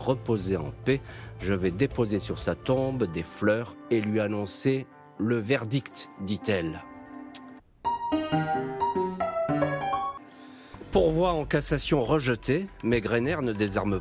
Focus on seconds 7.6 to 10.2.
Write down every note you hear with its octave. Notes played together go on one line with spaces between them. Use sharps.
A#5
D#4
D#3
C3
A#5
F#3
E5
D3
C#5
G5
C#6